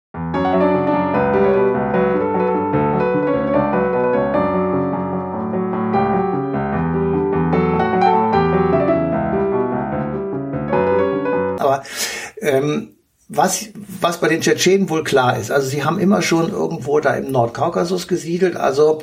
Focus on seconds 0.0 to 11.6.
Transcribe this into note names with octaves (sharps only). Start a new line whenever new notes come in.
E2
F#2 C#4 C#5
F#5
F#3 E5
D4 D5
C#3
D4 D5
F#2
C#2 B4
G3
C#5
B2 B4
C#2
F#3 B4
G2
A4
F#3
B4
A4
G2
D2 A4
F#3
B4
D3
B4
C#4 C#5
D2
C#5
C#2 D4 D5
F#3 B4
B2 B4
B4
C#2 C#4 C#5
F#2 D4 D5
F#3
C#3
F#2
F#3
A2
F#3
A2
C#2 G4 G5
F#3
C#3
C#2
E2
G3
D3
E2
F#3 A4 A5
A2
F#4 F#5
F#3
G5
A4 A5
A2
E2 G4 G5
F#3
C#3 E5
D5
E2 E4 E5
C#2
G3
B2
C#2
D2
G3
C#3
D2
C#5
F#2 B4
B4
G3
C#4 C#5
D3
B4
F#2